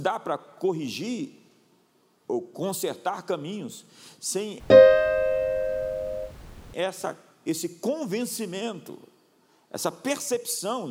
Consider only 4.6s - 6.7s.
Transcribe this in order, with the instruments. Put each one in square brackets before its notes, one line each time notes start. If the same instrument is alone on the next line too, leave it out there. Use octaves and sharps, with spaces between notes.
[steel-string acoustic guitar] C5 D#5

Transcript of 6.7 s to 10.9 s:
essa, esse convencimento, essa percepção